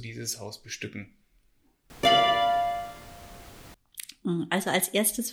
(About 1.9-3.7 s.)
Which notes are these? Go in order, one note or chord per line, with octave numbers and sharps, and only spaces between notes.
D5 F5 B5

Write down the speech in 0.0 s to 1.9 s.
dieses Haus bestücken?